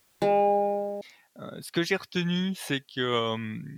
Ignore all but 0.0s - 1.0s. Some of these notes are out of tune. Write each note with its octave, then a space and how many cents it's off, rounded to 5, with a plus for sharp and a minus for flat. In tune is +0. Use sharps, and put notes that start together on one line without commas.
G#3 -40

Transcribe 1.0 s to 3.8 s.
Euh, ce que j'ai retenu, c'est que euh,